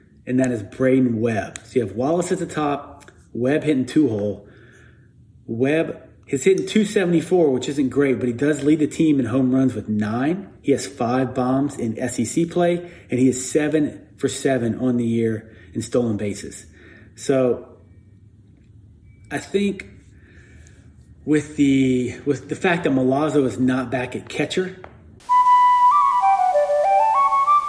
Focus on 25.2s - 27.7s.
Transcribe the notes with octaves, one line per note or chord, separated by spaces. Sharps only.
B5
B5
D6
C#6
B5
G5
F#5
D5
D5
G5
A5
C#6
C#6
D6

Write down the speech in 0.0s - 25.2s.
and that is Braydon Webb. So you have Wallace at the top, Webb hitting two hole. Webb is hitting 274, which isn't great, but he does lead the team in home runs with nine. He has five bombs in SEC play, and he has seven for seven on the year in stolen bases. So I think with the with the fact that Milazzo is not back at catcher.